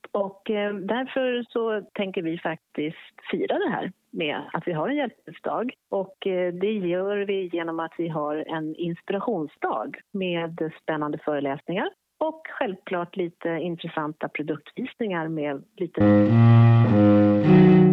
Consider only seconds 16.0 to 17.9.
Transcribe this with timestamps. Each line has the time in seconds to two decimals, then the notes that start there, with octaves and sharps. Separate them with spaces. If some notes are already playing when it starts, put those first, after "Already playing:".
Already playing: G#2
16.31 A#2
16.88 G#2
17.46 D#3 F#3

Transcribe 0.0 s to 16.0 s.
och eh, därför så tänker vi faktiskt fira det här med att vi har en hjälpmedelsdag. Och eh, det gör vi genom att vi har en inspirationsdag med spännande föreläsningar och självklart lite intressanta produktvisningar med lite